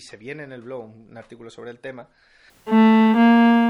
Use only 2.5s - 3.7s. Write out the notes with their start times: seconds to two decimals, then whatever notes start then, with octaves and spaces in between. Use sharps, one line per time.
2.69 A3
3.16 A#3